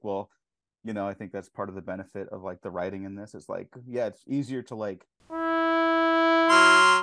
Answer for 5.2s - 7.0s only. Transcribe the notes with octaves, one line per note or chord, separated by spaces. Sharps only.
E4
F#3 C6 F6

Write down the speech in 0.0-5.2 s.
well you know i think that's part of the benefit of like the writing in this it's like yeah it's easier to like